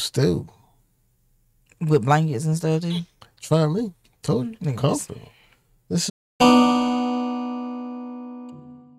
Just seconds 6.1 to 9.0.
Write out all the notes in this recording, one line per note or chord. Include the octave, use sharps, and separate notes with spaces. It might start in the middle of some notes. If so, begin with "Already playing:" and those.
B3 D4 D#4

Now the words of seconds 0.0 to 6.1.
stew with blankets and stuff too. Fine me. Told you, comfortable. This